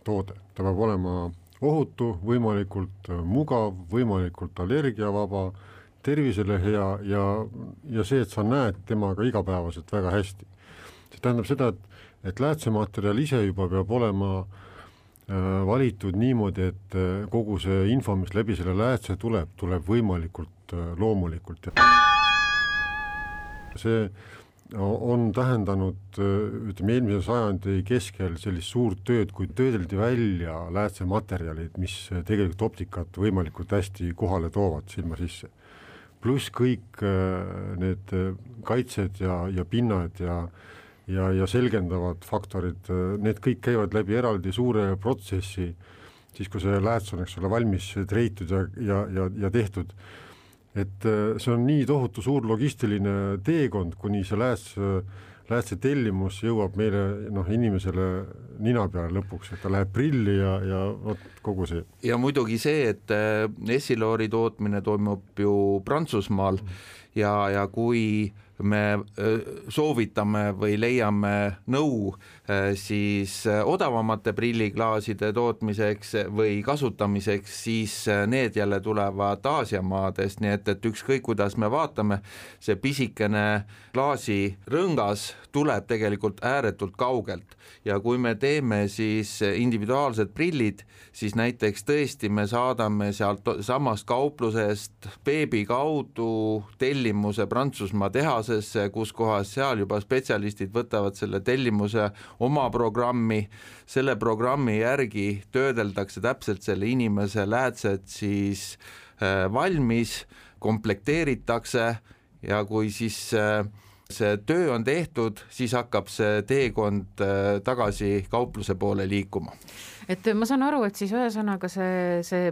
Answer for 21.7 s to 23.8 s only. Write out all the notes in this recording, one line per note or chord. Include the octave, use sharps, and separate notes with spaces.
G#5 D6 F#6 A6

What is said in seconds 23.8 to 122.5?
ja see on tähendanud ütleme, eelmise sajandi keskel sellist suurt tööd, kui töödeldi välja läätsematerjalid, mis tegelikult optikat võimalikult hästi kohale toovad silma sisse. pluss kõik äh, need kaitsed ja, ja pinnad ja ja, ja selgendavad faktorid, äh, need kõik käivad läbi eraldi suure protsessi, siis kui see lääts on, eks ole, valmis treitud ja, ja, ja, ja tehtud et äh, see on nii tohutu suur logistiline teekond, kuni see lääs, läätse tellimus jõuab meile noh, inimesele nina peale lõpuks, et ta läheb prilli ja, ja vot kogu see. ja muidugi see, et äh, Essiloori tootmine toimub ju Prantsusmaal mm. ja, ja kui me soovitame või leiame nõu siis odavamate prilliklaaside tootmiseks või kasutamiseks, siis need jälle tulevad Aasia maadest, nii et, et ükskõik, kuidas me vaatame, see pisikene klaasirõngas tuleb tegelikult ääretult kaugelt. Ja kui me teeme siis individuaalsed prillid, siis näiteks tõesti me saadame sealt samast kauplusest beebi kaudu tellimuse Prantsusmaa tehasesse, kus kohas seal juba spetsialistid võtavad selle tellimuse oma programmi, selle programmi järgi töödeldakse täpselt selle inimese läätsed siis äh, valmis, komplekteeritakse ja kui siis äh, see töö on tehtud, siis hakkab see teekond äh, tagasi kaupluse poole liikuma. et ma saan aru, et siis ühesõnaga see, see